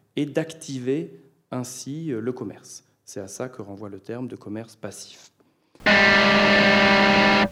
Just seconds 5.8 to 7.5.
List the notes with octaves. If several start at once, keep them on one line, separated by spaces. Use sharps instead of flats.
G#2 G3